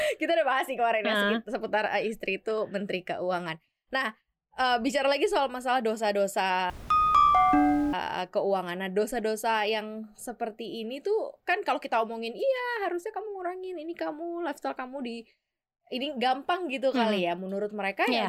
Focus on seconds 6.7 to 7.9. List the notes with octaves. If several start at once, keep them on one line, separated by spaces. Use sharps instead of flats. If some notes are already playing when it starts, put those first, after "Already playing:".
D#6
D6
F#5
D4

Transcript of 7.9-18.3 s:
eh, keuangan. Nah, dosa-dosa yang seperti ini tuh kan kalau kita omongin iya harusnya kamu ngurangin ini kamu lifestyle kamu di ini gampang gitu kali ya menurut mereka ya Iya.